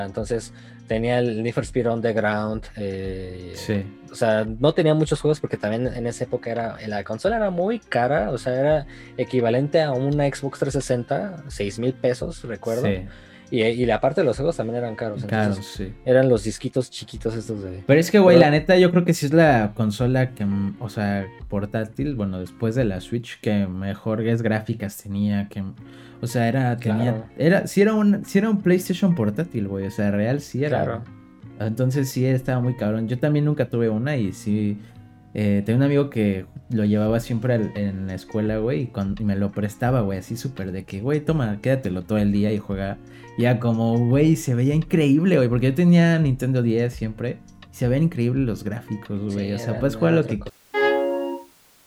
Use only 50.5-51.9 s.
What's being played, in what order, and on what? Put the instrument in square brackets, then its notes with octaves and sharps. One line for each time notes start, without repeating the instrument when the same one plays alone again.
[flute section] C#4 F4 C#5 A#5 [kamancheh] G#4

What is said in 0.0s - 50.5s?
Entonces tenía el Need for Speed Underground. eh, sí. o sea, no tenía muchos juegos porque también en esa época era la consola era muy cara, o sea, era equivalente a una Xbox 360, 6 mil pesos, recuerdo. Sí. Y, y la parte de los juegos también eran caros. Entonces, sí. Eran los disquitos chiquitos estos de... Pero es que, güey, la neta, yo creo que sí es la consola que, mm, o sea, portátil, bueno, después de la Switch, que mejores gráficas tenía, que, o sea, era, tenía, Claro. era, sí era un, sí era un PlayStation portátil, güey, o sea, real sí era. Claro. Entonces sí estaba muy cabrón. Yo también nunca tuve una y sí. Eh, tenía un amigo que lo llevaba siempre al- en la escuela, güey, y, me lo prestaba, güey, así súper de que, güey, toma, quédatelo todo el día y juega. Ya como, güey, se veía increíble, güey, porque yo tenía Nintendo 10 siempre. Y se veían increíbles los gráficos, güey. Sí, o sea, puedes jugar lo que cosa.